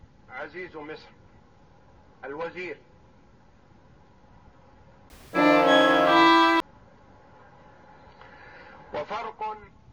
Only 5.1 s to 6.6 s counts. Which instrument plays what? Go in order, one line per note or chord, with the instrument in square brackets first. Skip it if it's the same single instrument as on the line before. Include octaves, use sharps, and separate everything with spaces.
[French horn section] D#3 F3 [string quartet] D4 [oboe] E4
[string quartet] C#4 G#6
[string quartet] E4 E5 [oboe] G4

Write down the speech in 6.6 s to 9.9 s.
وفرق